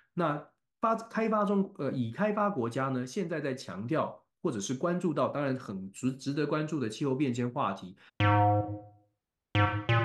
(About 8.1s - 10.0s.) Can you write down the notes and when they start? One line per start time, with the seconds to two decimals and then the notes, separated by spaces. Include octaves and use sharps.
8.20 G#2
9.55 G#2
9.89 A#2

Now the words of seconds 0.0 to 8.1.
那发开发中，呃，已开发国家呢，现在在强调或者是关注到，当然很值值得关注的气候变迁话题。